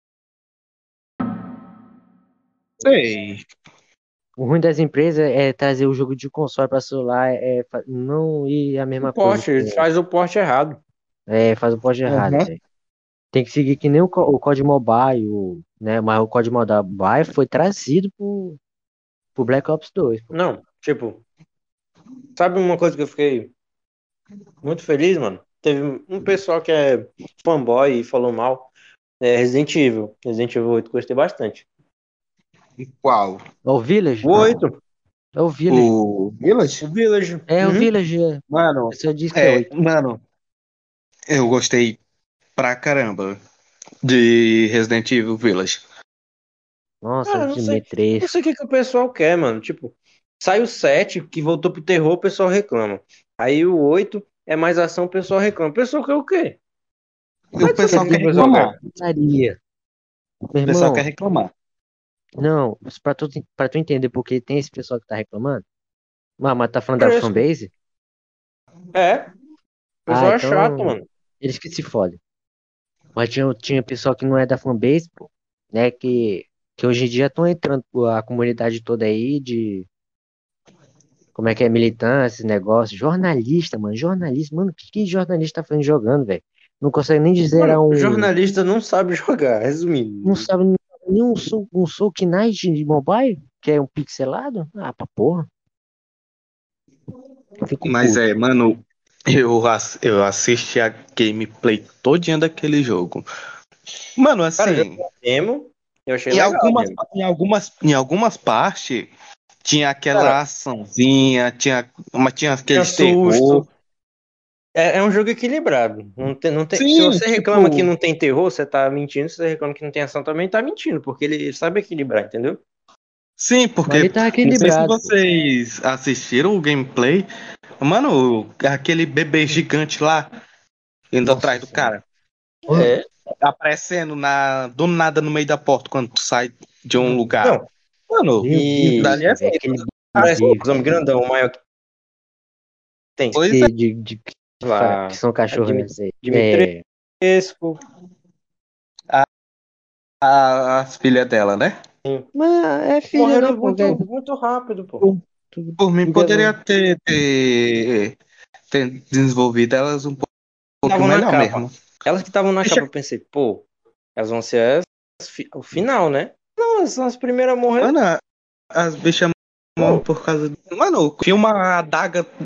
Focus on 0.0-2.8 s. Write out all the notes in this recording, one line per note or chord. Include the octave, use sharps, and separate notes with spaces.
A#2 F#3 A3 B3 C4